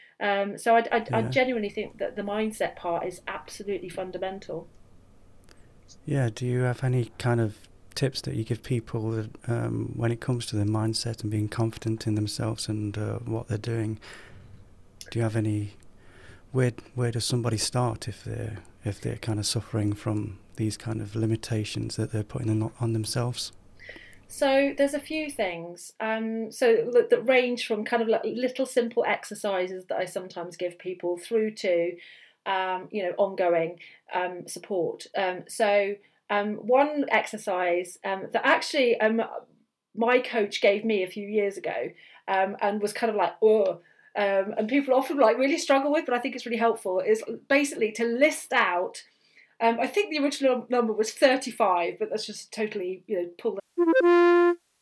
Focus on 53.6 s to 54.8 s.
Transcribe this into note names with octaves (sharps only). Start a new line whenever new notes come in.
F4
E4
C5
F4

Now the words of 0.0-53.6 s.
Um, so I, I, yeah. I genuinely think that the mindset part is absolutely fundamental. Yeah. Do you have any kind of tips that you give people um, when it comes to their mindset and being confident in themselves and uh, what they're doing? Do you have any where where does somebody start if they're if they're kind of suffering from these kind of limitations that they're putting on, on themselves? So there's a few things. Um, so that range from kind of like little simple exercises that I sometimes give people through to, um, you know, ongoing um, support. Um, so um, one exercise um, that actually my coach gave me a few years ago and was kind of like, oh, and people often like really struggle with, but I think it's really helpful. Is basically to list out um, I think the original number was 35, but that's just totally, you know, pulled